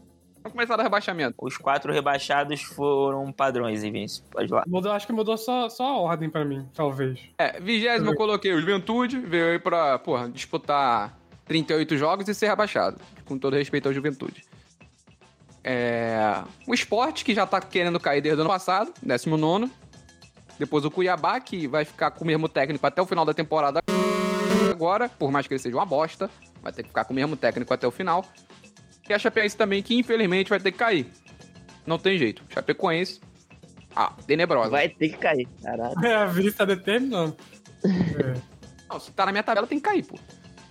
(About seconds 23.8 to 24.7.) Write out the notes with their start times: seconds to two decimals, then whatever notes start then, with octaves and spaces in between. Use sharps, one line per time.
23.88 F#3 G#3
24.50 G3 A3